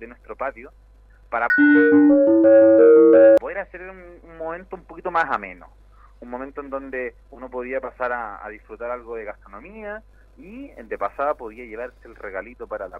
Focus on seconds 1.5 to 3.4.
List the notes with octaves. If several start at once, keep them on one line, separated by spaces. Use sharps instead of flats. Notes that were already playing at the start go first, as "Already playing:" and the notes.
Already playing: F#6 A#6
D4
A#4
D4
C#5
E4
C#5
E4
A#4
E4
C#5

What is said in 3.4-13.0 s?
poder hacer un, un momento un poquito más ameno. Un momento en donde uno podía pasar a, a disfrutar algo de gastronomía, y de pasada podía llevarse el regalito para la